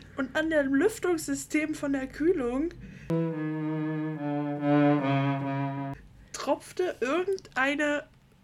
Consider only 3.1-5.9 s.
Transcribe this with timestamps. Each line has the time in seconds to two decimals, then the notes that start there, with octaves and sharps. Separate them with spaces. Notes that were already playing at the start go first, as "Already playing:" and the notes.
Already playing: E3
3.35 D#3
4.19 D3
4.61 D3
5.02 C#3
5.44 C#3